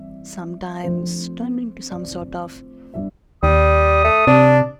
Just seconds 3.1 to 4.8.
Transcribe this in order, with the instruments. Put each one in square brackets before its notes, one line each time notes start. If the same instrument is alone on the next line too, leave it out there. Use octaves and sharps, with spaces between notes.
[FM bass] D#2 [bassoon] G3 [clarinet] D#6
[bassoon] A3
[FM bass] C3 [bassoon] D4